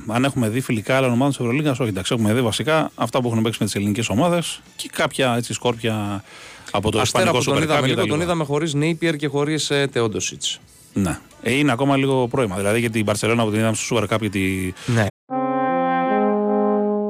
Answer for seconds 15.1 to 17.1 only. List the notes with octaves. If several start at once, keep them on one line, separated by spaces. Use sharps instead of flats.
C#3 C4
F3
G#3
C4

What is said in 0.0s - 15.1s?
Αν έχουμε δει φιλικά άλλων ομάδων της Ευρωλίγα, όχι. Εντάξει, έχουμε δει βασικά αυτά που έχουν παίξει με τις ελληνικές ομάδες και κάποια έτσι σκόρπια από το Αστέρα Ισπανικό που τον Super Cup είδαμε και τα λίγο, τον λοιπά. είδαμε χωρίς Νέιπιερ και χωρίς ε, Τεόντοσιτ. Ναι. Ε, είναι ακόμα λίγο πρόημα. Δηλαδή για την Παρσελόνα που την είδαμε στο Super Cup και, τη, Ναι.